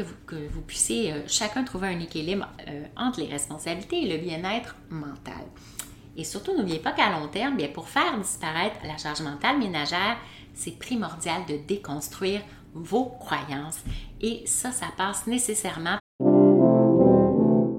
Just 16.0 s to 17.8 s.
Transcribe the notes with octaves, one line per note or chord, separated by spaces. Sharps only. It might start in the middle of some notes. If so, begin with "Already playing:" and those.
C3 G3 D4 F4
C3 F3 A3 E4
E2 B2 G3 C4
D2 C3 E3 A3